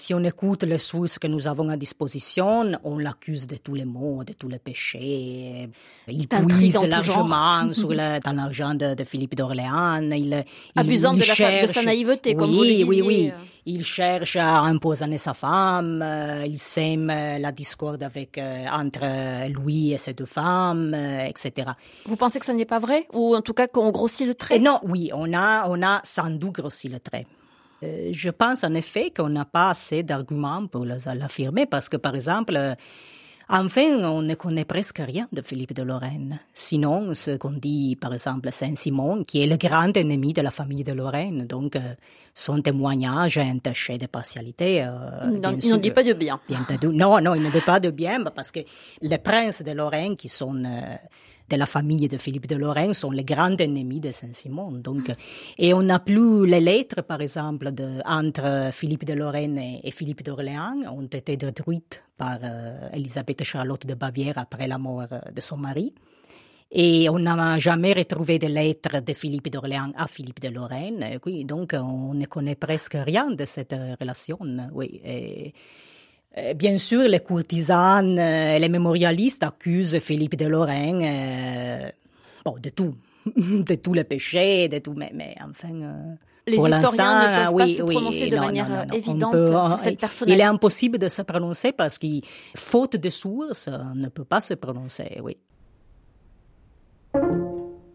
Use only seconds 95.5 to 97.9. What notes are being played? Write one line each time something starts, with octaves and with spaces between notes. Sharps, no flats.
C#4
F4
F3